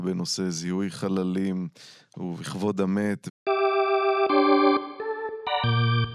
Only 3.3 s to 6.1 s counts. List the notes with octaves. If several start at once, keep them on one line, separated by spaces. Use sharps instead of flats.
G4 E5 D6
D4 G4 C#5 C6 D6
A4
D5 F#5 A#5 B5
A#2 D6 G6